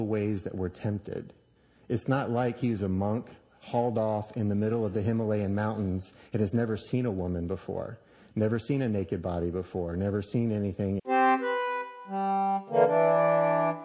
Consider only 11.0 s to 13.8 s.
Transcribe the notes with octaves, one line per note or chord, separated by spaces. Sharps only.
C4 G4 C5
B4
G3
D3 E3 A#3
E3 D4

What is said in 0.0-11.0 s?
ways that we're tempted. It's not like he's a monk hauled off in the middle of the Himalayan mountains and has never seen a woman before, never seen a naked body before, never seen anything,